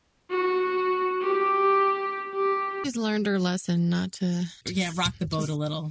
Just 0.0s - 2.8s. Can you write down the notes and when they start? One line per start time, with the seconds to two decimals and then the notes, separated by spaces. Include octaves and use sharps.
0.30 F#4
1.21 G4
2.34 G4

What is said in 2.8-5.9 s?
she's learned her lesson not to yeah, rock the boat a little.